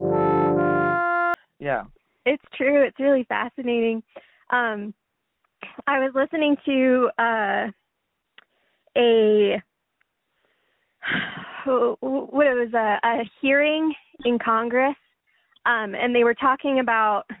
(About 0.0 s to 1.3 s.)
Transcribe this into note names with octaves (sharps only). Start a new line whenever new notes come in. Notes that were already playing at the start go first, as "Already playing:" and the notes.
Already playing: G2 D3 F3
A4
F4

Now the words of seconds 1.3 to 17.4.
yeah, it's true. It's really fascinating. Um, I was listening to uh, a what it was a, a hearing in Congress, um, and they were talking about